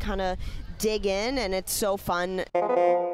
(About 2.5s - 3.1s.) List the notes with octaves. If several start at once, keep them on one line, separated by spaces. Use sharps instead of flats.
F3
G#3
B3
F3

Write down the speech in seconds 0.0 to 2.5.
kind of dig in. And it's so fun,